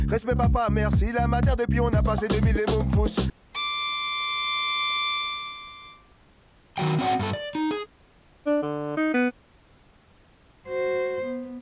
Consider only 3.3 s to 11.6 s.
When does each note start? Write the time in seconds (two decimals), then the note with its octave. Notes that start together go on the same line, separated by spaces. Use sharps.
3.55 C6 D6
6.78 D#3 F3 F#3 G5
6.99 C4 C#4 F#4 C#5 D5 F#5
7.19 G2 A4
7.33 D5
7.55 D#4
7.71 G#4
8.46 D4
8.63 D3
8.97 D#4
9.14 B3
10.67 F#4 C5
11.23 B3